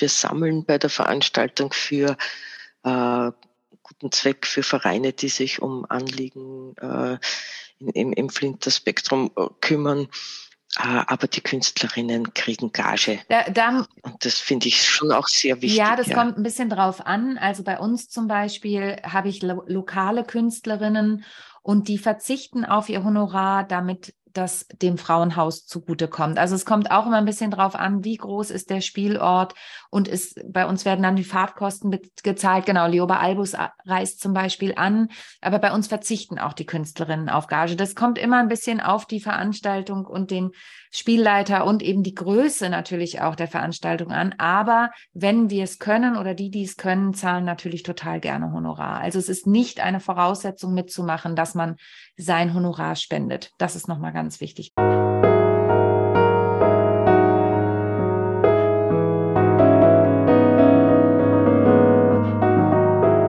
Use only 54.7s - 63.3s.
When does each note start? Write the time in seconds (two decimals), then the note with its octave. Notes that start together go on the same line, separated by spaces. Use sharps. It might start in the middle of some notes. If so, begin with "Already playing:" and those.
54.77 G#2 F#4 A#4
55.23 F#3 E4 G#4
55.69 G#2 F#4 A#4
56.15 F#3 F#4 A#4
56.61 G#2 E4 G#4
57.06 F#3 D#4 F#4
57.53 G#2
57.98 F#3
58.44 G#2 E4 G#4
58.90 E3
59.36 G#2 D#4 F#4
59.59 C#4 E4
59.82 E3 C#4 E4
60.05 C#4 E4
60.27 G#2 B3 D#4
60.58 C#4 E4
60.73 E3
60.88 B3 D#4
61.19 G#2 C#4
61.33 D#4
61.46 A#3 C#4
61.65 E3 G#3 B3
62.11 G#2 A#3
62.42 D#4 F#4
62.57 D#3 F#3
62.72 D#4 F#4
63.02 G#2 E4 G#4